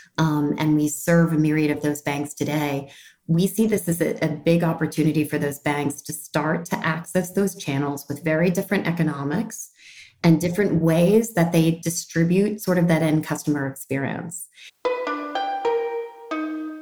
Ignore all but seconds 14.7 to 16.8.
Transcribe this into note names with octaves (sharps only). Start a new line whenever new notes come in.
B4
D4
G5
A#4
D#4